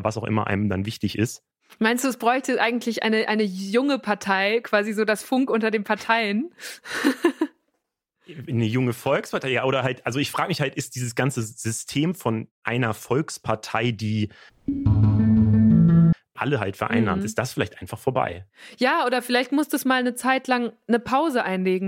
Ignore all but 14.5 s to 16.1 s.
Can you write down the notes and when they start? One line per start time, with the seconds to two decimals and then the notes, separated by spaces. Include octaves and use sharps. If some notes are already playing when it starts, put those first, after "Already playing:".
14.68 C#4
14.85 G#2
15.02 G#2
15.19 A3
15.36 G#2
15.53 A3
15.70 E3
15.88 E3